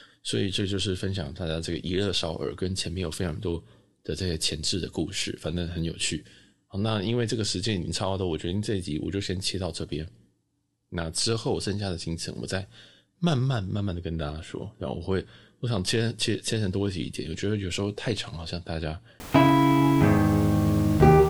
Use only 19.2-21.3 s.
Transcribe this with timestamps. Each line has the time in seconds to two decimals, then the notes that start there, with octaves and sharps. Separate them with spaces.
19.34 C#3 E4
20.01 E2 G#2 D#3
21.00 D#2 G4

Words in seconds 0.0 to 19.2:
所以这就是分享大家这个一乐烧鹅跟前面有非常多的这些前置的故事，反正很有趣。好那因为这个时间已经差不多，我决定这一集我就先切到这边。那之后剩下的行程，我再慢慢慢慢的跟大家说。然后我会，我想切切切成多集一点。我觉得有时候太长，好像大家